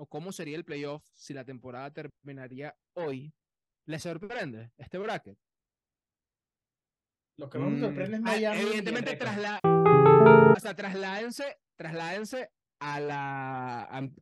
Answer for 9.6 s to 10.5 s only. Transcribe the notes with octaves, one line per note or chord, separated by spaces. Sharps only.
E3 G4
G#4
C#3
A4
A3
A#4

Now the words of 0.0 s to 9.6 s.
o cómo sería el playoff si la temporada terminaría hoy, ¿les sorprende este bracket? Lo que más me Mm, sorprende es Ah, Miami. el Evidentemente, trasla-